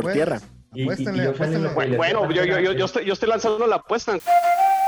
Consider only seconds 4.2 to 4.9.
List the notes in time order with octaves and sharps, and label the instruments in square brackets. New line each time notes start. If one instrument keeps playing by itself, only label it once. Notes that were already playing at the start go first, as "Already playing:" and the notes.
[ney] F5
F5
G5